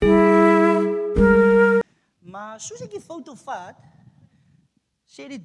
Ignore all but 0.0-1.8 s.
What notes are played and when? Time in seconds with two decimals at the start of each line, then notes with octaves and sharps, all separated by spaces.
0.02 G3 E4 G#4
1.16 G3 G#3 A#4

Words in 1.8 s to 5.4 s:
Maar soos ek die foto vat, sê die